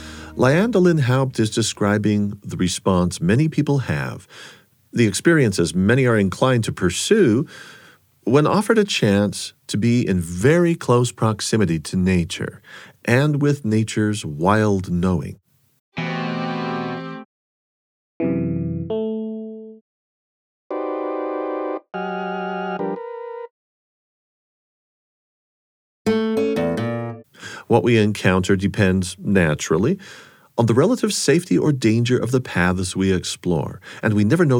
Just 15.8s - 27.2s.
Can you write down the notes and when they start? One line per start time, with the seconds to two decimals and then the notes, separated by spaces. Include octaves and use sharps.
15.98 B2 E3 A3 C4 G4
18.20 F#2 C3 E3
18.90 A3
20.71 D#4 F#4 G4 B4 C5 D5
21.94 F#3 G4 D#5 F#5 G#5 F6
22.79 F3 G3 D4 G4 A#4 B4
22.96 A#4 B4
26.06 A3
26.37 C#4
26.56 E2
26.77 A#2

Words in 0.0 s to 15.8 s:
Lyanda Lynn Haupt is describing the response many people have, the experiences many are inclined to pursue when offered a chance to be in very close proximity to nature and with nature's wild knowing.